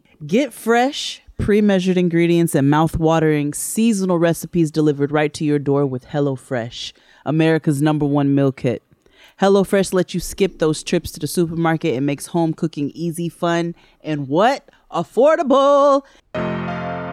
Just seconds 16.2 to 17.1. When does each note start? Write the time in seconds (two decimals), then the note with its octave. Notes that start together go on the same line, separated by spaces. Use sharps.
16.35 F2 C3 F3 A3 D#5
16.68 F5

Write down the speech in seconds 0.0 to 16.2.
Get fresh, pre measured ingredients and mouth-watering seasonal recipes delivered right to your door with HelloFresh, America's number one meal kit. HelloFresh lets you skip those trips to the supermarket and makes home cooking easy, fun, and what? Affordable.